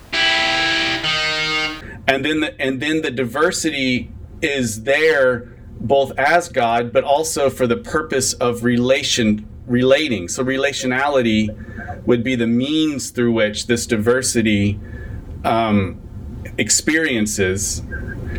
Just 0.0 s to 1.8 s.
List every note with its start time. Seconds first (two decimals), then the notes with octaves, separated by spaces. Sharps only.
0.14 E4 G4
1.04 D#3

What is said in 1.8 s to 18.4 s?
and then the, and then the diversity is there both as God, but also for the purpose of relation relating. So relationality would be the means through which this diversity um, experiences.